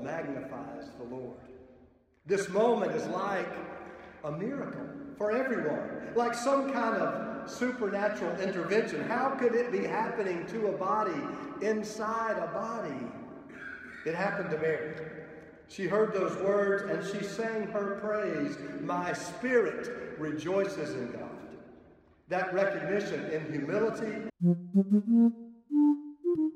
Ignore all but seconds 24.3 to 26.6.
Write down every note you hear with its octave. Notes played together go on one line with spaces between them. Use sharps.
F3
G3
G#3
A#3
D4
F4
D#4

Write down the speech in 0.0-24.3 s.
magnifies the Lord. This moment is like a miracle for everyone, like some kind of supernatural intervention. How could it be happening to a body inside a body? It happened to Mary. She heard those words and she sang her praise. My spirit rejoices in God. That recognition in humility